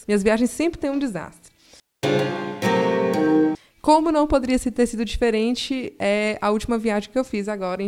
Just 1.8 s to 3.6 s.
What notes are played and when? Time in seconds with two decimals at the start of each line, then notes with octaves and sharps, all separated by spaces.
2.03 C#3 G3 D4 F4 G#4 C5
2.19 F3
2.62 C3 F#3 A3 A#3 G4
3.13 D#3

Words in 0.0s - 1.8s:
Minhas viagens sempre têm um desastre.